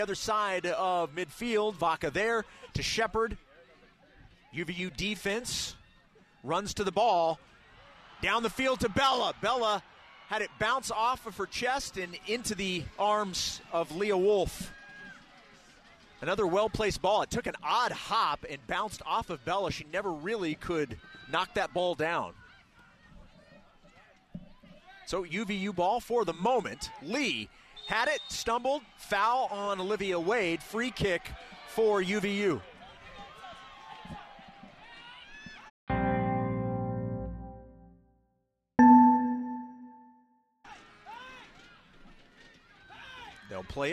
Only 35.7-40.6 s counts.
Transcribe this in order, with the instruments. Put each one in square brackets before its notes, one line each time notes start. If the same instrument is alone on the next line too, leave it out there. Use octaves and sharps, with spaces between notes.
[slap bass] A#1 G#2 [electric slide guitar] G3 C4
[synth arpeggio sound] B3 A5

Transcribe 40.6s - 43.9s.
Play